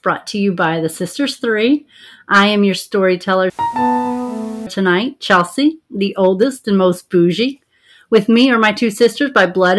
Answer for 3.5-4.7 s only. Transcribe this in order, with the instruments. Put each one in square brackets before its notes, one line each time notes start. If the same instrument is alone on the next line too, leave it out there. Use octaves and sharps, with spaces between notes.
[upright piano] A#5
[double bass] B3 [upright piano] A5
[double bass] A3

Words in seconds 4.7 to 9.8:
tonight, Chelsea, the oldest and most bougie. With me are my two sisters by blood